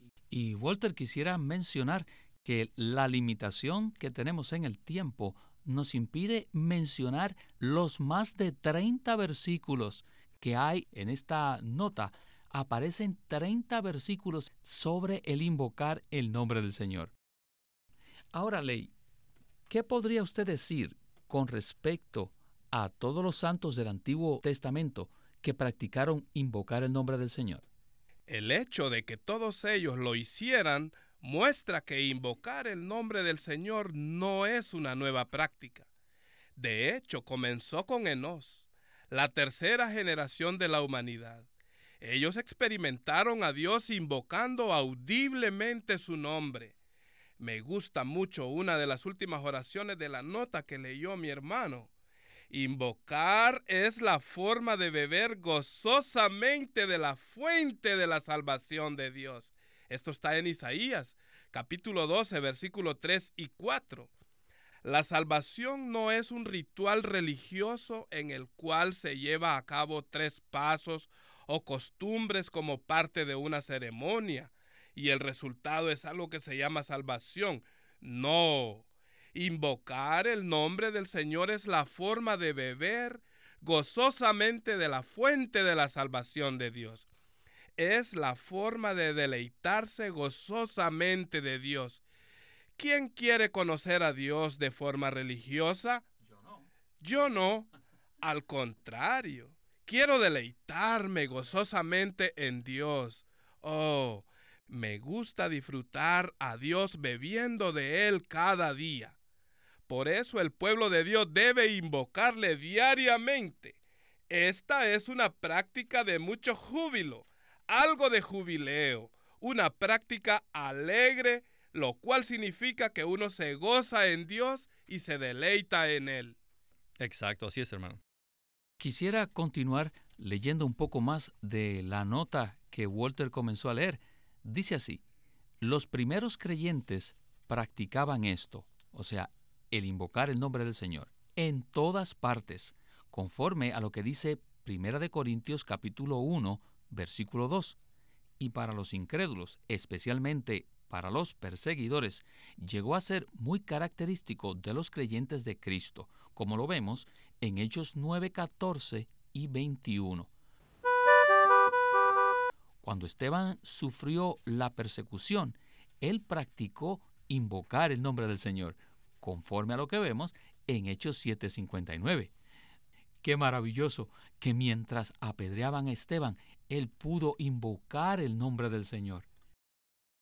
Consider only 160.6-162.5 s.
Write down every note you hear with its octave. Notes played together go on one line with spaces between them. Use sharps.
B4
D5
G4
B4
B4
G4
B4